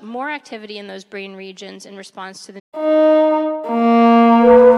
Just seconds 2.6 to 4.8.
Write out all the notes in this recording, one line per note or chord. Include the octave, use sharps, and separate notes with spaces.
D#4
A#3
B4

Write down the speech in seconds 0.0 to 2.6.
more activity in those brain regions in response to the